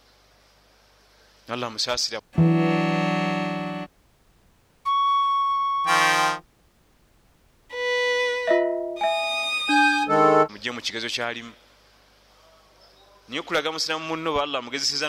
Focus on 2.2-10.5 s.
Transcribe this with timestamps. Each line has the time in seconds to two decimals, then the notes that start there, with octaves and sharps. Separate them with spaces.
2.38 E3 F#3 D4
4.85 C#6
5.87 D#3 F3 G5
7.75 B4
8.47 F4 D#5 E5
9.01 E5 G#5 D#6
9.69 D4 G#5 G6
10.08 D#3 G#3 A4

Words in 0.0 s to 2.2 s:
allah musasira